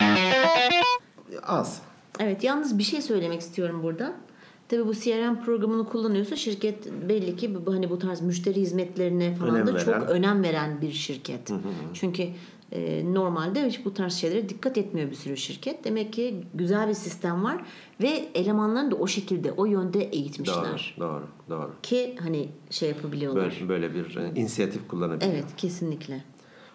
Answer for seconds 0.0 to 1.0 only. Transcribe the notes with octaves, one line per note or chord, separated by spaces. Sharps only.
G#2
F#3
C4
E4
B3
F4
B4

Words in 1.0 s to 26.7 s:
Az. Evet. Yalnız bir şey söylemek istiyorum burada. Tabii bu CRM programını kullanıyorsa şirket belli ki hani bu tarz müşteri hizmetlerine falan önem da veren. çok önem veren bir şirket. Hı hı. Çünkü e, normalde hiç bu tarz şeylere dikkat etmiyor bir sürü şirket. Demek ki güzel bir sistem var ve elemanlarını da o şekilde o yönde eğitmişler. Doğru, doğru, doğru. Ki hani şey yapabiliyorlar. Böyle, böyle bir e, inisiyatif kullanabiliyor. Evet, kesinlikle.